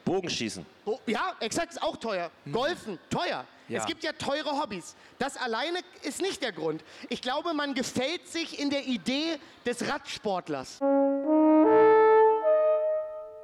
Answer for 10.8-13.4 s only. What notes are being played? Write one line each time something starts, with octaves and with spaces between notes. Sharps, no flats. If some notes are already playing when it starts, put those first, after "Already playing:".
Already playing: C#4
D#4
A4
D#5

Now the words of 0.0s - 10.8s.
Bogenschießen. Oh, ja, exakt, ist auch teuer. Golfen, teuer. Mhm. Ja. Es gibt ja teure Hobbys. Das alleine ist nicht der Grund. Ich glaube, man gefällt sich in der Idee des Radsportlers.